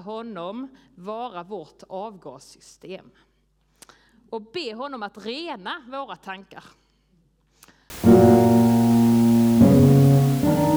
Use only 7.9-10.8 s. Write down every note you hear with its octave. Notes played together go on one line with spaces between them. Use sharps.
A#2 A#3 F#4
C#3 B3 C#4
D#3 D4